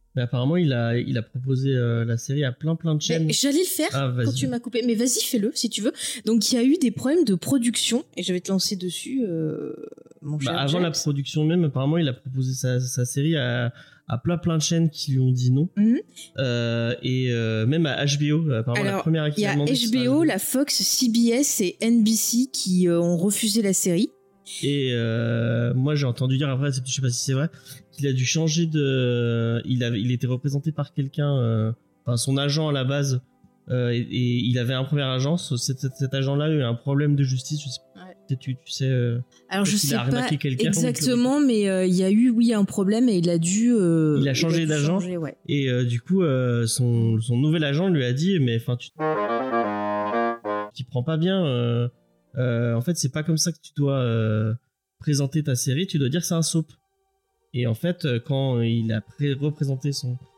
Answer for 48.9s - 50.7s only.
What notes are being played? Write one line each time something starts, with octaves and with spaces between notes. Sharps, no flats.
D#3
G#2 G#3
A#2 A#3
C3 C4
A#2 A#3
G#2 G#3
G#3
A#2 A#3
G#2 G#3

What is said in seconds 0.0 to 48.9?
mais apparemment, il a, il a proposé euh, la série à plein plein de chaînes. J'allais le faire Ah, quand tu m'as coupé, mais vas-y fais-le si tu veux. Donc il y a eu des problèmes de production et je vais te lancer dessus, euh, mon cher. Bah, avant James. la production même, apparemment, il a proposé sa, sa série à, à plein plein de chaînes qui lui ont dit non. Mhm. Euh, et euh, même à HBO, apparemment, la Alors, première Il y a HBO, la Fox, CBS et NBC qui euh, ont refusé la série. Et euh, moi, j'ai entendu dire après, je sais pas si c'est vrai, qu'il a dû changer de. Il avait, il était représenté par quelqu'un, euh, enfin son agent à la base, euh, et, et il avait un premier agent. ce- Cet, cet- agent-là a eu un problème de justice. Je sais, Ouais. tu, tu sais. euh, Alors je sais a pas quelqu'un, exactement, mais euh, il y a eu oui un problème et il a dû. euh, Il a changé d'agent. ouais. Et euh, du coup, euh, son, son nouvel agent lui a dit, mais enfin, tu